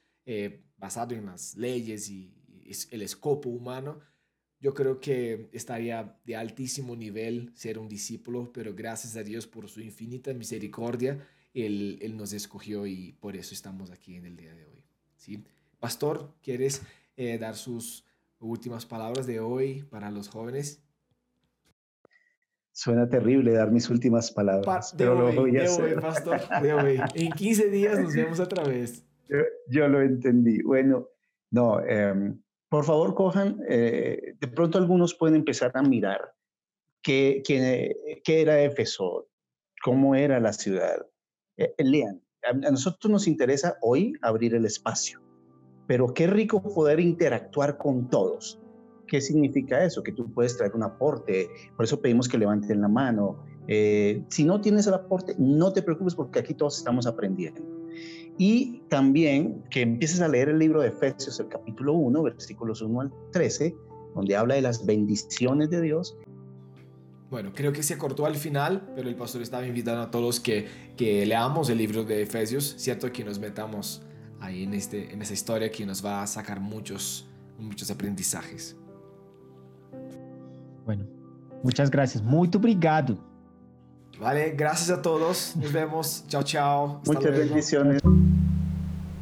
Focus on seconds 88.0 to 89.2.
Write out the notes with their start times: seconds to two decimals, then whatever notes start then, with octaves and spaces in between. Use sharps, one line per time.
88.04 E2 D#3 F#3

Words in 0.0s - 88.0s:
eh, basados en las leyes y, el escopo humano, yo creo que estaría de altísimo nivel ser un discípulo, pero gracias a Dios por su infinita misericordia, Él, él nos escogió y por eso estamos aquí en el día de hoy. ¿sí? Pastor, ¿quieres eh, dar sus últimas palabras de hoy para los jóvenes. Suena terrible dar mis últimas palabras. de pero hoy, lo voy a de hacer. Pastor. En 15 días nos vemos otra vez. Yo, lo entendí. Bueno, no, em, por favor cojan, eh, de pronto algunos pueden empezar a mirar qué, qué, qué era Éfeso, cómo era la ciudad. Eh, lean, a nosotros nos interesa hoy abrir el espacio, pero qué rico poder interactuar con todos. ¿Qué significa eso? Que tú puedes traer un aporte, por eso pedimos que levanten la mano. Eh, si no tienes el aporte, no te preocupes porque aquí todos estamos aprendiendo. Y también que empieces a leer el libro de Efesios, el capítulo 1, versículos 1 al 13, donde habla de las bendiciones de Dios. Bueno, creo que se cortó al final, pero el pastor estaba invitando a todos que, que leamos el libro de Efesios, cierto que nos metamos ahí en, este, en esa historia que nos va a sacar muchos, muchos aprendizajes. Bueno, muchas gracias. Muy obrigado. Vale, gracias a todos. Nos vemos. Chao, chao. muchas bendiciones.